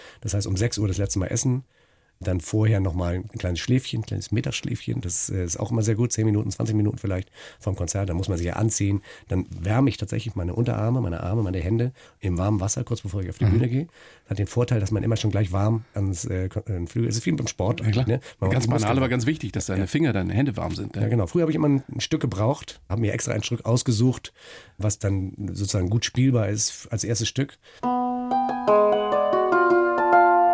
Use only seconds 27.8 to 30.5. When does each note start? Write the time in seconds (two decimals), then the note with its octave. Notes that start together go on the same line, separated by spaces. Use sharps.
27.83 B3
28.31 G5
28.49 G#5
28.67 G#3
28.92 F#5
29.12 D5
29.33 F#4
29.52 F4
29.70 F4
29.98 A5
30.12 F5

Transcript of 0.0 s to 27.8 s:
Das heißt, um 6 Uhr das letzte Mal essen, dann vorher nochmal ein kleines Schläfchen, ein kleines Mittagsschläfchen. Das äh, ist auch immer sehr gut, 10 Minuten, 20 Minuten vielleicht vom Konzert. Dann muss man sich ja anziehen. Dann wärme ich tatsächlich meine Unterarme, meine Arme, meine Hände im warmen Wasser, kurz bevor ich auf die Mhm. Bühne gehe. Das hat den Vorteil, dass man immer schon gleich warm ans äh, äh, Flügel. Es ist wie beim Sport. Ja. Ne? Man Ganz banal, aber Muskeln- ganz wichtig, dass deine Finger, deine Hände warm sind. ja, genau. Früher habe ich immer ein, ein Stück gebraucht, habe mir extra ein Stück ausgesucht, was dann sozusagen gut spielbar ist als erstes Stück.